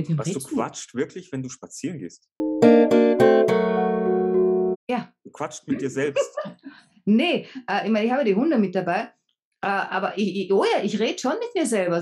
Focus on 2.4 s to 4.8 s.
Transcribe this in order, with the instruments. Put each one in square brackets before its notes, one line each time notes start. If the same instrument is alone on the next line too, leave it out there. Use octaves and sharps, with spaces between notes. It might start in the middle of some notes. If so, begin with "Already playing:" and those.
Already playing: [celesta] D#4 A4 C5
[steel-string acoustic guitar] A#3 D4 [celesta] D#5
[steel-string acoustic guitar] A#3 D4 [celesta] F#4
[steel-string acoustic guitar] A3 C4 [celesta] F#4
[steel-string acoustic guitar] F#3 A3 [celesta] A#4
[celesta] F#5
F#4
F#4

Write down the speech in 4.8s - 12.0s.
Ja. Du quatscht mit dir selbst. Nee, äh, ich meine, ich habe die Hunde mit dabei, äh, aber ich, ich, oh ja, ich rede schon mit mir selber.